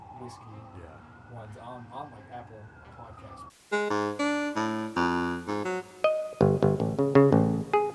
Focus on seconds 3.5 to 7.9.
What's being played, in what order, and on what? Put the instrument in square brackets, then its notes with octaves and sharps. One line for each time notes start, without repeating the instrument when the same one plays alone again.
[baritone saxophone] G#3
G#2
D4
A2
F2
G#2
F#3
[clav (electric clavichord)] D#5
G1
G1
A1
C#3
C#3
A1
G#4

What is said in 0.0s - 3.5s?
whiskey yeah. ones on, on like Apple Podcasts,